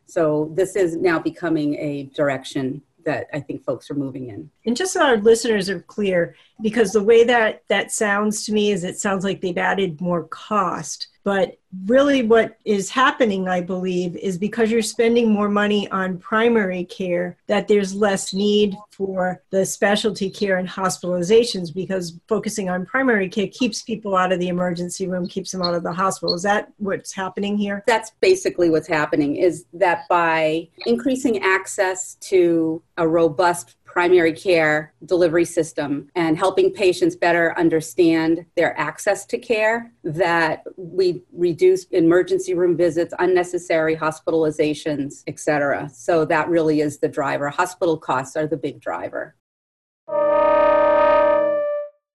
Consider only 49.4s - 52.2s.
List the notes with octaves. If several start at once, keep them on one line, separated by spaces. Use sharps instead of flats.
A2 D#3 D#4 D5